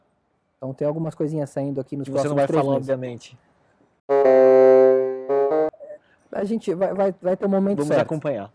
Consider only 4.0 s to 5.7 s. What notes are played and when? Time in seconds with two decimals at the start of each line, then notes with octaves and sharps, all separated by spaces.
4.09 C#3
4.24 C3
5.29 C#3
5.50 D#3